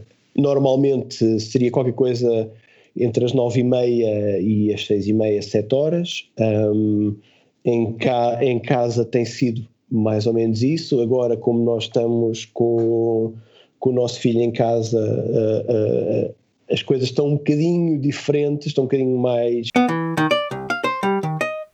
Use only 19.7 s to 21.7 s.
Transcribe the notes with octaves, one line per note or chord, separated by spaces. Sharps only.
B3
E3
D#3
D5
C2
F5
C5
G3
D#3
D#5